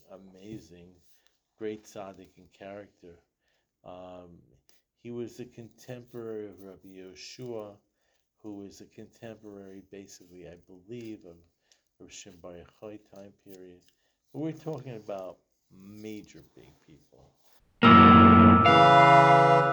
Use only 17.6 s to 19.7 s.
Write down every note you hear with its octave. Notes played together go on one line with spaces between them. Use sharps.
F#2 A2 A#3 D6 E6 F6
C#3 E3 B4 F5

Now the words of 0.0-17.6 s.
amazing, great tzaddik and character. Um, he was a contemporary of Rabbi Yoshua, who is a contemporary, basically, I believe, of Rav Shimon Bar Yochai time period. But we're talking about major big people.